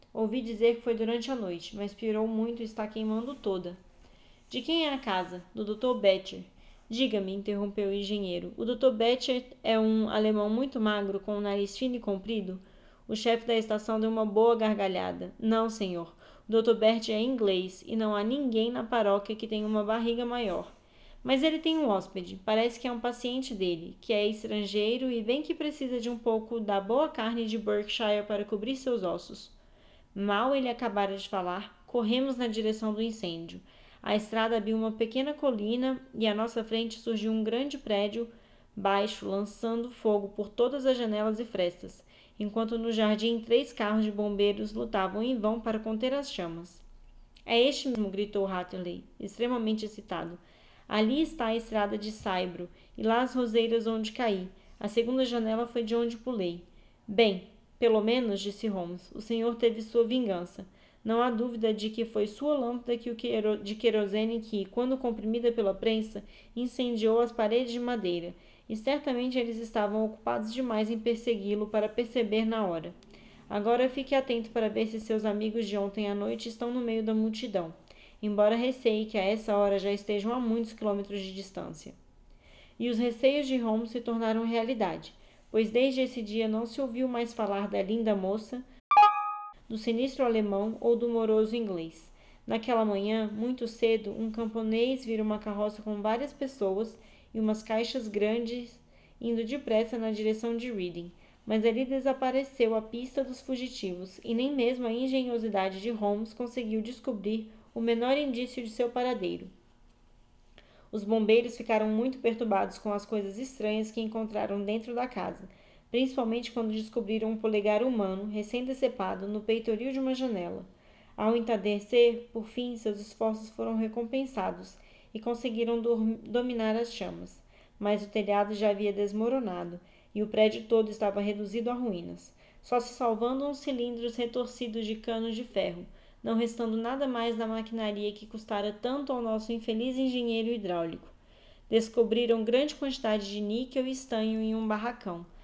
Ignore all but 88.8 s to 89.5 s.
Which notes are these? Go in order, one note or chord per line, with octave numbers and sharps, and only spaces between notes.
D6
G#5
D#6